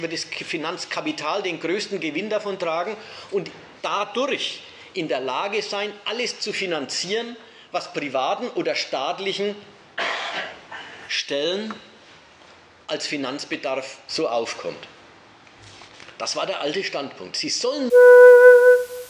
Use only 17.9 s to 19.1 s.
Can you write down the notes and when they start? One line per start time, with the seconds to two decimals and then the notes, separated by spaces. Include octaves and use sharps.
17.91 B4